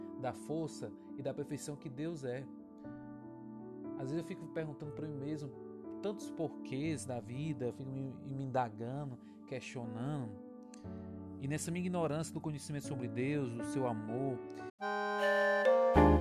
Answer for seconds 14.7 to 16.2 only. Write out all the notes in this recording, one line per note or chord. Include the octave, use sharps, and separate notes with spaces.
G#3 G5
D5
A#3 C5
D#2 G#3 D4 F4